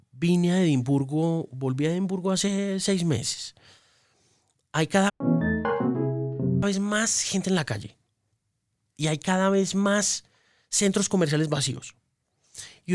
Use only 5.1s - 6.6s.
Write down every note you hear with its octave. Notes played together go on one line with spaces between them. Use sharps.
B2 E3 C#4
E2 A3 D#4 A6
A#4 C#5 G5 G#5 C6 F#6
B2 A#3 C4 F#4
C3 E4 G#4
F#2 C3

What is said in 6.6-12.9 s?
vez más gente en la calle y hay cada vez más centros comerciales vacíos. Y